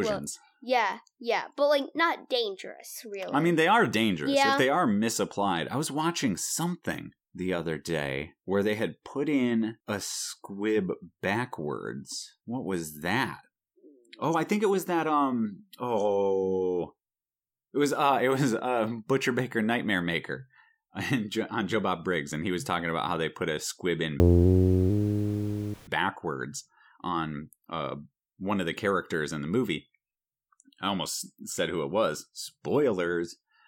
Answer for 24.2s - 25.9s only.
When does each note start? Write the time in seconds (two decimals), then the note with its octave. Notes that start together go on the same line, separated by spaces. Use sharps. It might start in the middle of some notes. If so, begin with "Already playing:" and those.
Already playing: F2
24.45 F#2
24.89 G#2